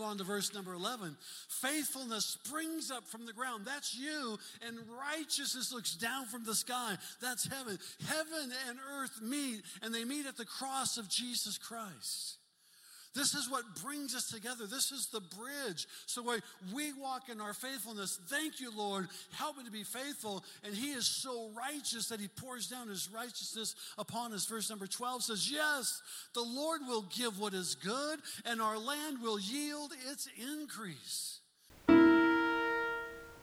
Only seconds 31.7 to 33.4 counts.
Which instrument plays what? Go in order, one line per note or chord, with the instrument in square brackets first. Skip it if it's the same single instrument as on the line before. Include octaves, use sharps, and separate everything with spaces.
[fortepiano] E4 [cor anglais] A#4